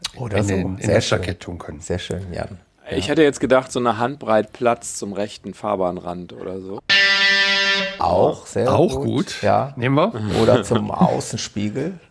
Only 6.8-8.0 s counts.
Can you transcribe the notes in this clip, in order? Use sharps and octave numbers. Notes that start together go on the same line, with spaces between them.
G3